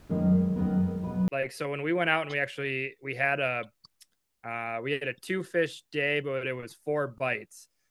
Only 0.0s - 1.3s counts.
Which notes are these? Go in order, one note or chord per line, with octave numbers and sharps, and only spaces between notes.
F#2 D#3 G#3 B3
F#2 D#3 G#3 B3 A#4
B2 F#3 B3 B4